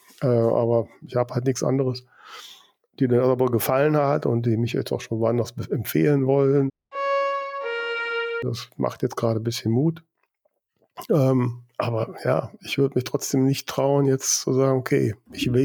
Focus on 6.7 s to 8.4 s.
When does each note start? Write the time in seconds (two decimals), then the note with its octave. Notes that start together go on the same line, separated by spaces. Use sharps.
6.94 C#5
7.63 A#4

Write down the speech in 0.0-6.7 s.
äh, aber ich habe halt nichts anderes, die dann aber gefallen hat und die mich jetzt auch schon woanders empfehlen wollen.